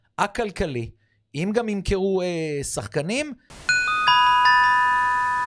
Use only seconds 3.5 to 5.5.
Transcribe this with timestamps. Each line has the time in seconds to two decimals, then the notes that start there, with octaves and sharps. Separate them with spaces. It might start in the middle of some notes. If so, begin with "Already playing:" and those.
3.69 F#6 D#7
3.88 D#6
4.07 B5 G#6
4.27 B5
4.45 B5 A6
4.64 B5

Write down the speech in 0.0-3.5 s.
הכלכלי, אם גם ימכרו אה, שחקנים,